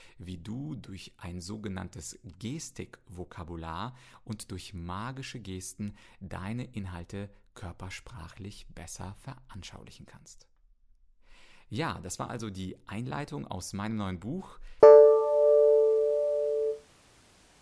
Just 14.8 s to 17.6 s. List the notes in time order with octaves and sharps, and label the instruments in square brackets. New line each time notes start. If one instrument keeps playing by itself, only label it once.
[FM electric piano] A4 D5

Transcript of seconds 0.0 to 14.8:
wie du durch ein sogenanntes Gestikvokabular und durch magische Gesten deine Inhalte körpersprachlich besser veranschaulichen kannst. Ja, das war also die Einleitung aus meinem neuen Buch